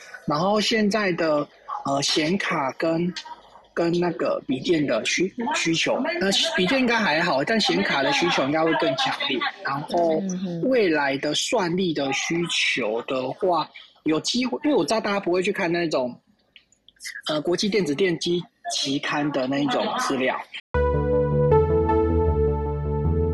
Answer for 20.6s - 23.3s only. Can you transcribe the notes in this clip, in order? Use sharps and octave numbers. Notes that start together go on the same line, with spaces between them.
D2 B4
D3
D3
D2
E2 A4
E3
E3 A4
E2
D2
D3
D3
D2
E2